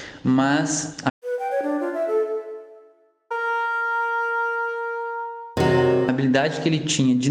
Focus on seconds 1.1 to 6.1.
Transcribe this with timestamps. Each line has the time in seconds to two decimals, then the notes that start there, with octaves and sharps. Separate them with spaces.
1.24 B4
1.39 G5
1.51 C#5
1.63 D4
1.80 F4
1.94 E5
2.08 A4
3.31 A#4
5.57 C3 D#3 F#3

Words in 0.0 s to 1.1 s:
mas a